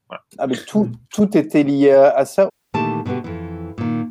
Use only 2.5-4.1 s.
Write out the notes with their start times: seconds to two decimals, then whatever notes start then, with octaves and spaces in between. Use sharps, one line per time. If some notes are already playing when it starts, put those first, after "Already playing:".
2.74 A#2 D#3 E3 A3 G4 A5
3.06 B2 D3 A3 B3 G4
3.24 F2 E3
3.78 A#2 D#3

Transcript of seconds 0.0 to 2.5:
Voilà. Ah, mais tout, tout était lié à, ça.